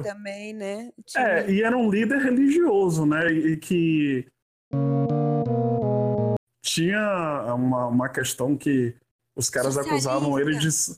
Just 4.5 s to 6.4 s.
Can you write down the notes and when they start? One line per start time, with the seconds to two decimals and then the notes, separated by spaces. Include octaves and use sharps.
4.73 C#3 A#3
5.09 D3
5.46 B2 A#3
5.82 B2 G#3
6.18 A#2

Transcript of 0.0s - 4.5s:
também, né? Tinha- É, e era um líder religioso, né? E, e que